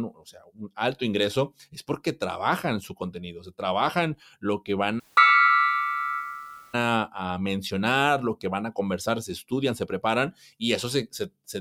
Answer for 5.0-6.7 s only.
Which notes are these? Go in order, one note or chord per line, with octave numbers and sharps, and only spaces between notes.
D6 E6 F6 B6 C#7